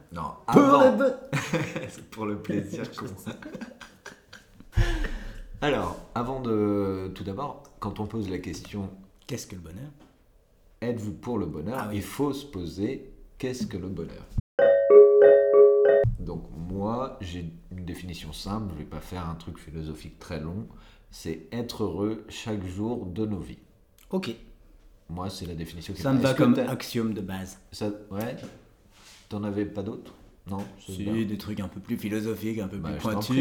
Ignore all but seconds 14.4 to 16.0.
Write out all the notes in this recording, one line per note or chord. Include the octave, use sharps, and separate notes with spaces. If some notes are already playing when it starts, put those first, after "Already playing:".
C#5 E5
G#4
C#5 E5
G#4
C#5 E5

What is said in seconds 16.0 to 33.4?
Donc, moi, j'ai une définition simple, je vais pas faire un truc philosophique très long. C'est être heureux chaque jour de nos vies. Ok, Moi, c'est la définition qui ça me va comme axiome de base. ça- Ouais T'en avais pas d'autres? Non Si, bien. des trucs un peu plus philosophiques, un peu Bah, plus je t'en pointus.